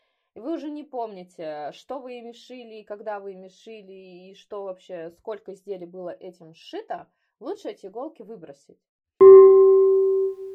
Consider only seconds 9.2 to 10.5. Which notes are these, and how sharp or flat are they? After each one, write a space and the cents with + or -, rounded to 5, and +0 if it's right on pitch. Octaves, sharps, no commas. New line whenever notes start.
G4 -30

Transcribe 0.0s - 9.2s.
и вы уже не помните, что вы ими шили, когда вы ими шили, и что вообще, сколько изделий было этим сшито, лучше эти иголки выбросить.